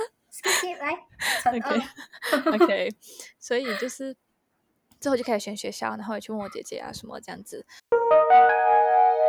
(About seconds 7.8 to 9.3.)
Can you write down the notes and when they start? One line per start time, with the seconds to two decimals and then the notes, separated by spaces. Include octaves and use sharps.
7.92 A#4
8.11 D#5
8.30 F#5
8.49 G#5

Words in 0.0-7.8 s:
来，OK OK，所以就是最后就开始选学校，然后也去问我姐姐啊什么这样子。